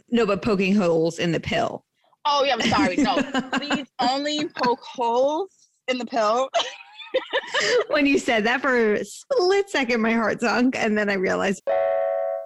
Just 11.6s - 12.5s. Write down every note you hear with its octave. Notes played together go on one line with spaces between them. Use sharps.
C#5 E5 F#5